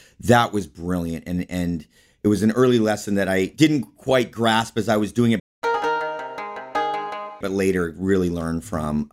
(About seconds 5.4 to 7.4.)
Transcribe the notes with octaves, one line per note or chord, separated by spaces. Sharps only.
C3 A#4
G#4
D#3 A#4
D#3
C3
G#3
C3
D#3 G#4
G#3
G#3